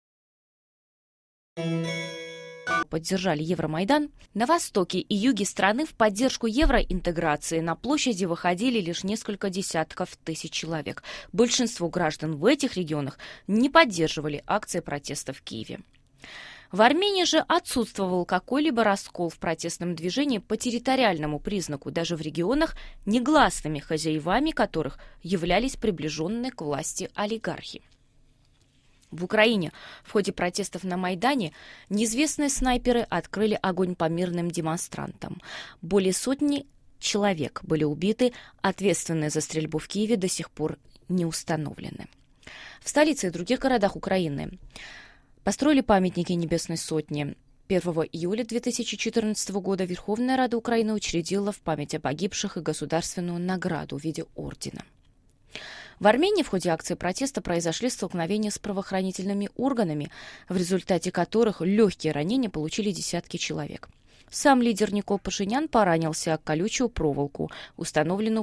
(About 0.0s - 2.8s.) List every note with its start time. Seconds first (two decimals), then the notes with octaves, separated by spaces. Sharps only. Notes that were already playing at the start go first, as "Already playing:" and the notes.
1.57 E3
1.84 B4 C#5
2.67 E3 B3 D6 F#6